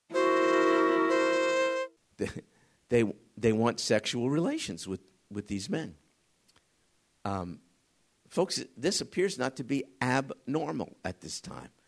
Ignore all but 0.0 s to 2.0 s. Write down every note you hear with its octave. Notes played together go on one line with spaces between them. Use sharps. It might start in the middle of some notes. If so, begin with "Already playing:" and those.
E4 F#4 A#4 C5
C5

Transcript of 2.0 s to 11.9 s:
They, they, want sexual relations with, with these men. Um, folks, this appears not to be abnormal at this time